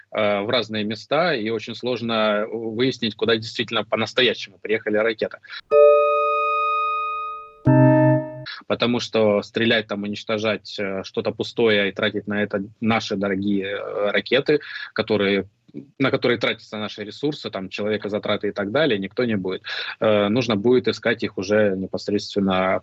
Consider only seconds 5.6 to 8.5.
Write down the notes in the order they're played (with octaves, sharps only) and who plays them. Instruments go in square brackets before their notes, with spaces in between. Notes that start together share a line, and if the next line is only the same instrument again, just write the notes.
[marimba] A4 D5 [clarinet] D#6
[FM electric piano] C3 [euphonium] D#4 [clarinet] A5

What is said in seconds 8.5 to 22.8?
Потому что стрелять там, уничтожать э, что-то пустое и тратить на это наши дорогие э, ракеты, которые на которые тратятся наши ресурсы, там, человека затраты и так далее, никто не будет. Э, нужно будет искать их уже непосредственно